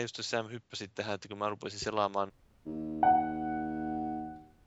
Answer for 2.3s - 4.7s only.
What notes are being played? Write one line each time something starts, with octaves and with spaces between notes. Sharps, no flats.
D#2
F#5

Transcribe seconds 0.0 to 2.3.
just sä hyppäsit tähän, että kun mä rupesin selaamaan